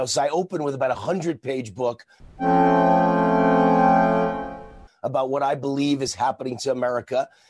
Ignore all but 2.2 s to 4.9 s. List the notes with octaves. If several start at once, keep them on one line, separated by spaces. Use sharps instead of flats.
F3 A3 C4 C#4 G5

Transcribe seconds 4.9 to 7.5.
about what I believe is happening to America,